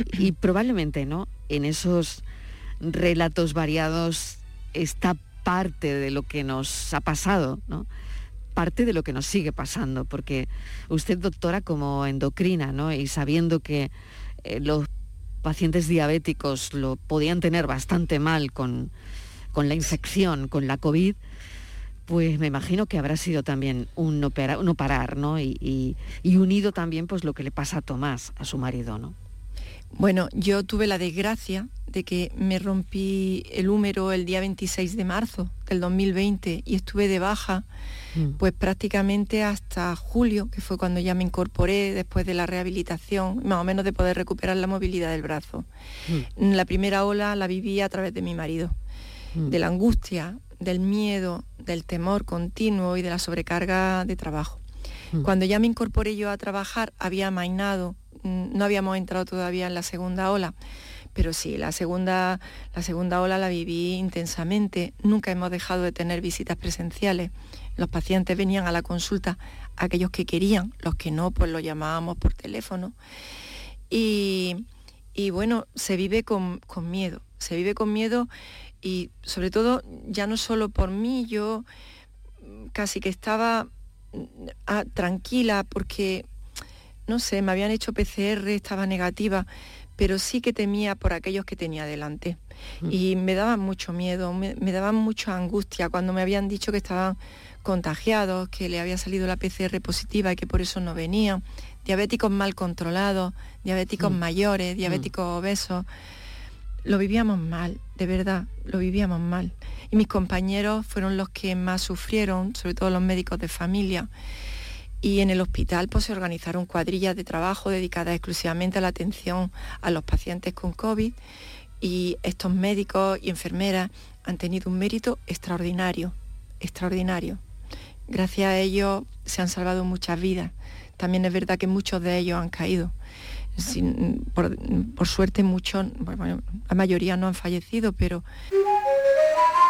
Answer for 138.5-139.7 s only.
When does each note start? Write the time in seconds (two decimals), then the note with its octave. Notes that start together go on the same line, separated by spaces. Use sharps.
138.52 G4
138.65 G#5
138.85 C#5
139.03 C#5
139.16 D#5
139.37 B5
139.53 C6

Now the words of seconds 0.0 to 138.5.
Y, y probablemente, ¿no? En esos relatos variados está parte de lo que nos ha pasado, ¿no? parte de lo que nos sigue pasando, porque usted, doctora, como endocrina, ¿no? Y sabiendo que eh, los pacientes diabéticos lo podían tener bastante mal con, con la infección, con la COVID, pues me imagino que habrá sido también un no, parar, ¿no? Y, y, unido también pues lo que le pasa a Tomás, a su marido, ¿no? Bueno, yo tuve la desgracia de que me rompí el húmero el día 26 de marzo del 2020 y estuve de baja mm. pues prácticamente hasta julio, que fue cuando ya me incorporé después de la rehabilitación, más o menos de poder recuperar la movilidad del brazo. Mm. La primera ola la viví a través de mi marido, mm. de la angustia, del miedo, del temor continuo y de la sobrecarga de trabajo. Cuando ya me incorporé yo a trabajar, había mainado Mm, no habíamos entrado todavía en la segunda ola, pero sí, la segunda, la segunda ola la viví intensamente. Nunca hemos dejado de tener visitas presenciales. Los pacientes venían a la consulta, aquellos que querían, los que no, pues los llamábamos por teléfono. Y, bueno, se vive con, miedo, se vive con miedo y sobre todo ya no solo por mí, yo casi que estaba mm, ah, tranquila porque no sé, me habían hecho PCR, estaba negativa, pero sí que temía por aquellos que tenía delante. Mm. Y me daban mucho miedo, me, daban mucha angustia cuando me habían dicho que estaban contagiados, que le había salido la PCR positiva y que por eso no venían. Diabéticos mal controlados, diabéticos mm. mayores, diabéticos mm. obesos. Lo vivíamos mal, de verdad, lo vivíamos mal. Y mis compañeros fueron los que más sufrieron, sobre todo los médicos de familia y en el hospital pues, se organizaron cuadrillas de trabajo dedicadas exclusivamente a la atención a los pacientes con COVID y estos médicos y enfermeras han tenido un mérito extraordinario, extraordinario. Gracias a ellos se han salvado muchas vidas. También es verdad que muchos de ellos han caído. Por, suerte muchos, la mayoría no han fallecido, pero,